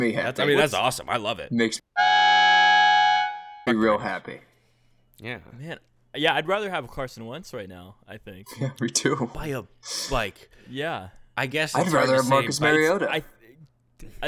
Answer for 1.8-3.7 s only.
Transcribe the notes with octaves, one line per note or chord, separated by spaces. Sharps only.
F#5 G#5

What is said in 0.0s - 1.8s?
me happy. That's, I mean, that's awesome. I love it. Makes